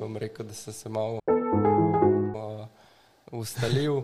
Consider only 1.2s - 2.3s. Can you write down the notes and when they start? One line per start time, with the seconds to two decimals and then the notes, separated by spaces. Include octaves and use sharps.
1.28 B3 A4
1.52 G#2
1.65 G#4
1.78 E3
1.94 G#4
2.02 G#2 F#4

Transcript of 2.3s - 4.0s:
uh, ustalil,